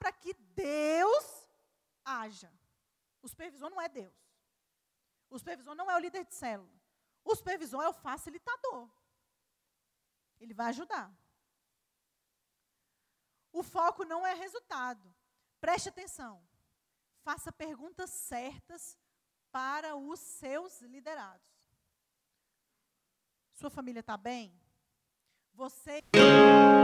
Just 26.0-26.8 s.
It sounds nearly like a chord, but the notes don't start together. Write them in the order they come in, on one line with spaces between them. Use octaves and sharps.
G#3 C5 C#4 G#4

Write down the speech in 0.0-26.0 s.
para que Deus haja. O supervisor não é Deus. O supervisor não é o líder de célula. O supervisor é o facilitador. Ele vai ajudar. O foco não é resultado. Preste atenção. Faça perguntas certas para os seus liderados. Sua família está bem? Você